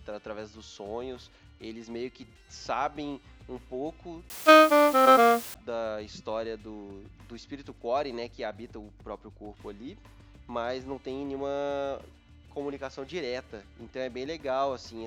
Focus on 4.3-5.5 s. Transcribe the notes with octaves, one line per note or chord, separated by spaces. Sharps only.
D#4
D4
C4
C4
A#3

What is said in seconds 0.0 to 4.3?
Através dos sonhos. Eles meio que sabem um pouco